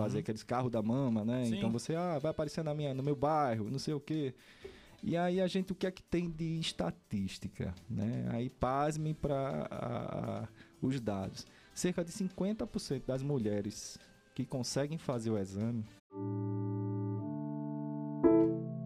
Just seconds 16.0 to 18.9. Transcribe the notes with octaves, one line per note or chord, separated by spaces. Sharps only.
A2 G3 D4 G4
D3 A3 D4
C3 E3 A3 E4 A4